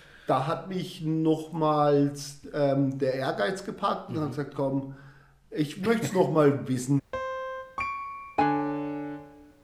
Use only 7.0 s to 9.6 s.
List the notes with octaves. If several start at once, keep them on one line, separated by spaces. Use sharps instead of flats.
C5
C#6 D7
D3 D4 C#5 G#5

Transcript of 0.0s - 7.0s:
Da hat mich nochmals ähm, der Ehrgeiz gepackt und hat gesagt, komm, ich möchte es nochmal wissen.